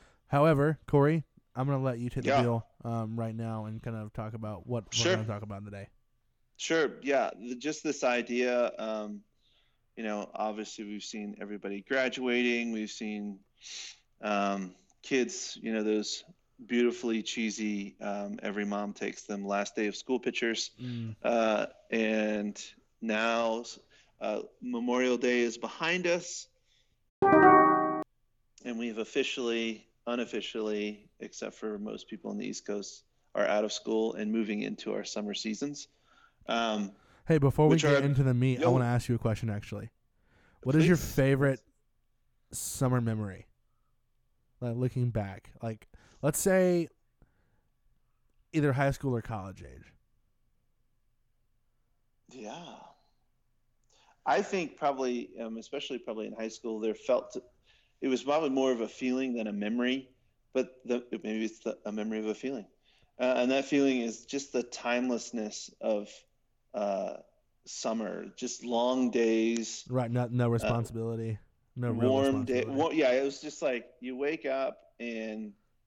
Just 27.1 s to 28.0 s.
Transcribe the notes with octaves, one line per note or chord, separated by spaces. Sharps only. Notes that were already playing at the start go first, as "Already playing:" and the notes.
G4
D#4
F#4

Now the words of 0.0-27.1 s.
however corey i'm going to let you take the yeah. wheel um, right now and kind of talk about what sure. we're going to talk about today sure yeah just this idea um, you know obviously we've seen everybody graduating we've seen um, kids, you know, those beautifully cheesy um, every mom takes them last day of school pictures. Mm. Uh, and now uh, Memorial Day is behind us,